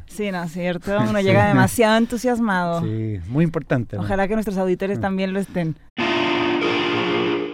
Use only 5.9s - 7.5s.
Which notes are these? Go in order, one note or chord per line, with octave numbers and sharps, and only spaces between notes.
B3 D4 F4 C#5 D#5 E5
D4 F4 G#4 A#4